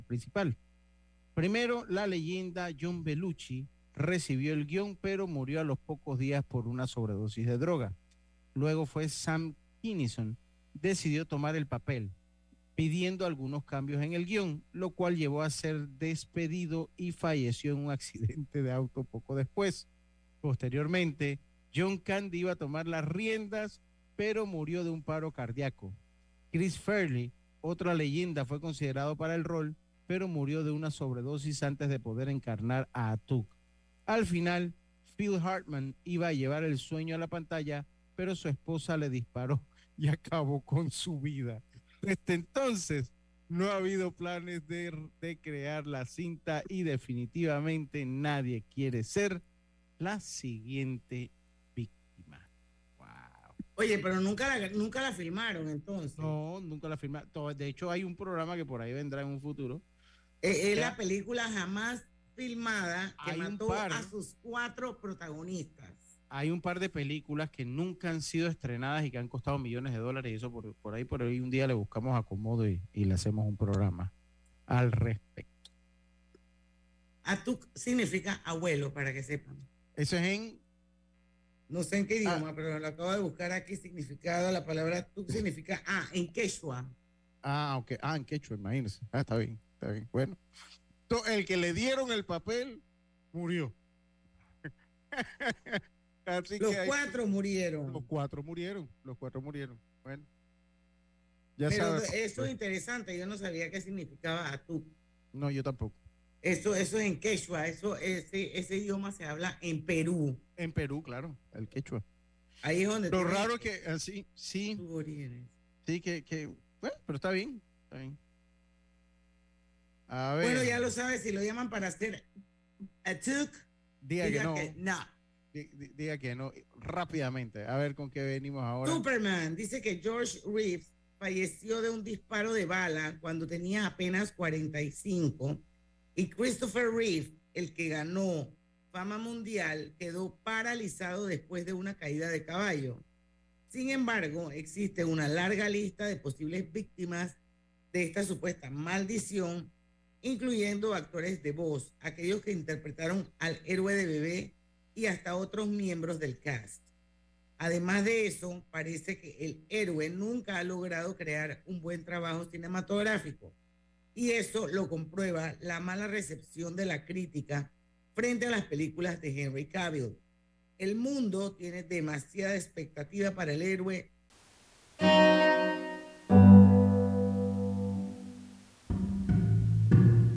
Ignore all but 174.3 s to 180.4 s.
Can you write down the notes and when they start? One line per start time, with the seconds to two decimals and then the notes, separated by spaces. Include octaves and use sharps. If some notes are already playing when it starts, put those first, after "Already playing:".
175.01 F#3 C4 D#4
176.30 G2 B3
178.90 G3
179.29 A1
179.91 A#2 F4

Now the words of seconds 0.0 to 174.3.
principal. Primero, la leyenda John Bellucci recibió el guion, pero murió a los pocos días por una sobredosis de droga. Luego fue Sam Kinison, decidió tomar el papel pidiendo algunos cambios en el guion, lo cual llevó a ser despedido y falleció en un accidente de auto poco después. Posteriormente, John Candy iba a tomar las riendas, pero murió de un paro cardíaco. Chris Fairley, otra leyenda, fue considerado para el rol, pero murió de una sobredosis antes de poder encarnar a Atuk. Al final, Phil Hartman iba a llevar el sueño a la pantalla, pero su esposa le disparó y acabó con su vida. Desde entonces no ha habido planes de, crear la cinta y definitivamente nadie quiere ser la siguiente. Oye, pero nunca la, nunca la filmaron entonces. No, nunca la filmaron. De hecho, hay un programa que por ahí vendrá en un futuro. Eh, es la película jamás filmada que mató a sus cuatro protagonistas hay un par de películas que nunca han sido estrenadas y que han costado millones de dólares y eso por, por ahí por ahí un día le buscamos acomodo y, le hacemos un programa al respecto. Atuk significa abuelo, para que sepan. Eso es en... No sé en qué idioma, ah. pero lo acabo de buscar aquí significado. La palabra Atuk significa, ah, en quechua. Ah, ok. Ah, en quechua, imagínense. Ah, está bien, está bien. Bueno. El que le dieron el papel murió. los cuatro murieron. Los cuatro murieron, los cuatro murieron. Bueno. Ya Pero eso es interesante, yo no sabía qué significaba atú. No, yo tampoco. Eso, eso es en quechua, eso, ese, ese idioma se habla en Perú. En Perú, claro, el quechua. Ahí es donde. Lo raro es que así, sí. Sí, que, que, bueno, pero está bien, está bien. A ver. Bueno, ya lo sabes, si lo llaman para hacer atuk, diga, diga que no. Que no diga que no, rápidamente. A ver con qué venimos ahora. Superman dice que George Reeves falleció de un disparo de bala cuando tenía apenas 45 y Christopher Reeve, el que ganó fama mundial, quedó paralizado después de una caída de caballo. Sin embargo, existe una larga lista de posibles víctimas de esta supuesta maldición, incluyendo actores de voz, aquellos que interpretaron al héroe de bebé y hasta otros miembros del cast. Además de eso, parece que el héroe nunca ha logrado crear un buen trabajo cinematográfico. Y eso lo comprueba la mala recepción de la crítica frente a las películas de Henry Cavill. El mundo tiene demasiada expectativa para el héroe